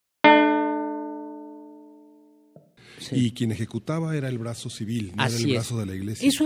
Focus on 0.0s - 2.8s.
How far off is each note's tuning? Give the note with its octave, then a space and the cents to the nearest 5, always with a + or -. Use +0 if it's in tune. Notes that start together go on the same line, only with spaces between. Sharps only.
A3 -20 D4 +35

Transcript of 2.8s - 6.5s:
Sí. Y quien ejecutaba era el brazo civil, no era el es. brazo de la iglesia. Eso